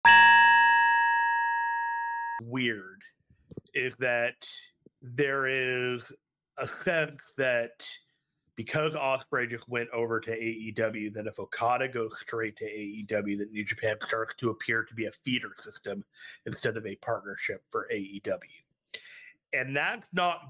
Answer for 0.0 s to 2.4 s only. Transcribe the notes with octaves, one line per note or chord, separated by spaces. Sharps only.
A#5 G#6 A#6 E7 F#7